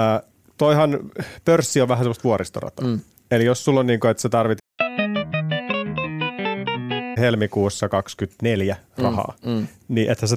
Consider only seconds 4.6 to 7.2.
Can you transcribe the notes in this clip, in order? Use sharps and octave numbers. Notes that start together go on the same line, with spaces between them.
B3 E5
G#3 D#5
D#2 D5
D#3 D#5
B3 D5
G#3 C5 C#5
D#2
C5
D#3
B3 B4
G3
A4
C2
A#4
B2
B3 G#4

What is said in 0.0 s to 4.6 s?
toihan pörssi on vähän semmoista vuoristorata. Mm. Eli jos sulla on niin kuin, että sä tarvit